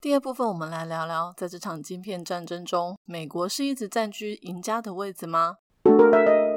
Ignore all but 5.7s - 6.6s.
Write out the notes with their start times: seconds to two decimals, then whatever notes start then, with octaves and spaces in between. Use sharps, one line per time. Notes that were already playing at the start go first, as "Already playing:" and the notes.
5.86 A3 D4 F#4 A4
5.99 A#4
6.13 E5
6.27 D#5